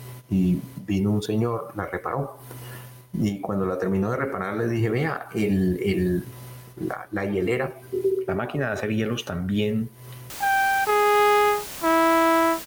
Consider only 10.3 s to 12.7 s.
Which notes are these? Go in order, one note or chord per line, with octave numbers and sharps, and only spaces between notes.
G5
G#4
E4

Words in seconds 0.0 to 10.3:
y vino un señor, la reparó. Y cuando la terminó de reparar le dije, vea, el, el la, hielera, la máquina de hacer hielos también